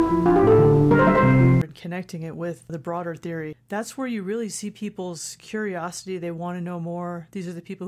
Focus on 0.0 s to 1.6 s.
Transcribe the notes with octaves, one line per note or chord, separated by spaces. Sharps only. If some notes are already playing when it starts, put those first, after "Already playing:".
Already playing: E4
F3
D4 F4
G4
A2
A4
D3
D4
G3 A#4
C5
G3 E5
C5
C3
F3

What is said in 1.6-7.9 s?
and connecting it with the broader theory, that's where you really see people's curiosity. They want to know more. These are the people